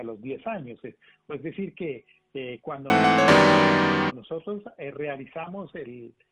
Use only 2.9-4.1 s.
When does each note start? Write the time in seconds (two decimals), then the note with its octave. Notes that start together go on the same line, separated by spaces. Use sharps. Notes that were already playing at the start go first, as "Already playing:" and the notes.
Already playing: G#2 E3 A3 C4 F#5
3.04 F#5
3.18 C#5
3.28 F#2 D#3 G3 B3 D5